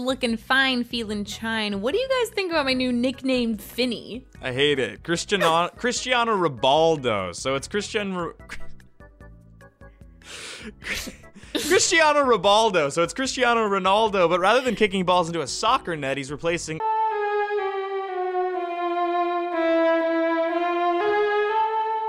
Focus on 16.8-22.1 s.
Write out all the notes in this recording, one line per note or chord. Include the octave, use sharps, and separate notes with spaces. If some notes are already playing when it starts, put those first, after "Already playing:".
Already playing: A4
G#4
G4
F#4
F4
E4
E4
F4
G#4
A4